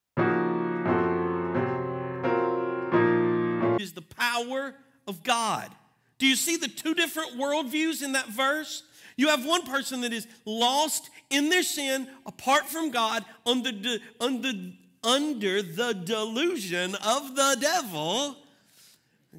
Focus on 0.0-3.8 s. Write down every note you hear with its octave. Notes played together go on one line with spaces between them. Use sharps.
C#3 F3 A#3 D#4 F#4
F#2 F3 C4 F#4 A4
C3 F#3 C4
F#3 C4 F4 A#4
A#2 F3 A#3 D#4
A#2 A3 C#4 F4